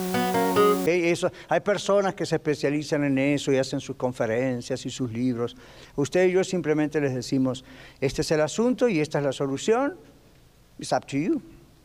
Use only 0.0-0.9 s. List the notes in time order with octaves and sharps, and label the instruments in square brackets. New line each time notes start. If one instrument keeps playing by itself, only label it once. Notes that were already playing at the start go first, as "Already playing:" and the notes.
Already playing: [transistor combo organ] F#3
[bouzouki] B3
[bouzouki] A#3 [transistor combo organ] C#4
[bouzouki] G#3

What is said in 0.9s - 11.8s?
Eso, hay personas que se especializan en eso y hacen sus conferencias y sus libros. Usted y yo simplemente les decimos, este es el asunto y esta es la solución. It's up to you.